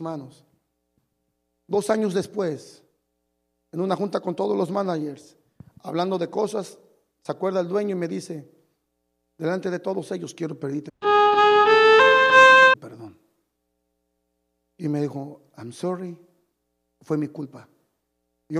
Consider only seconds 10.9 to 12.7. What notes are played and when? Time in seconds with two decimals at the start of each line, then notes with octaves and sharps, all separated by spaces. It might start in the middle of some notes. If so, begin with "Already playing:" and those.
11.04 G#4
11.36 G#4
11.67 A4
11.99 C5
12.32 C5